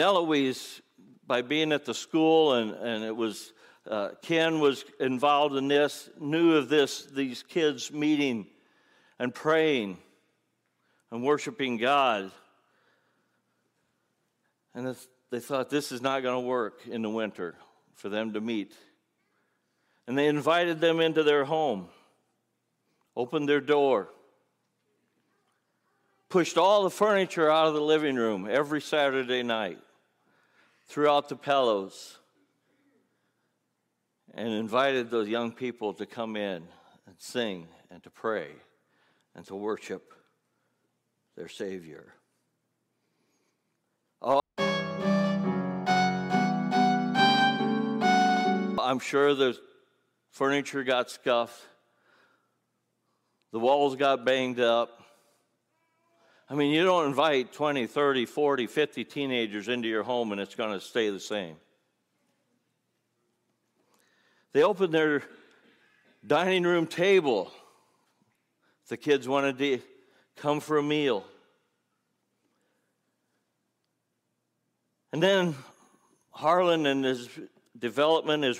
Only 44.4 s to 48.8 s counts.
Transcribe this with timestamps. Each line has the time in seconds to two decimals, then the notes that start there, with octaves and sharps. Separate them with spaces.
44.58 G2 E3 G3 C#5
45.01 G2 E3 G3 D5
45.44 F#2 C#3 F#3
45.87 F#2 C#3 F#3 F#5
46.30 E3 G3 B3 F#5
46.72 E3 G3 B3 F#5
47.15 D3 A3 C#4 G4 G5
47.59 D3 A3 C#4 G4
48.01 G3 C#4 F#4 F#5
48.44 G3 C#4 F#4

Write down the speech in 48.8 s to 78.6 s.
I'm sure the furniture got scuffed, the walls got banged up. I mean, you don't invite 20, 30, 40, 50 teenagers into your home and it's going to stay the same. They opened their dining room table. The kids wanted to come for a meal. And then Harlan and his development, his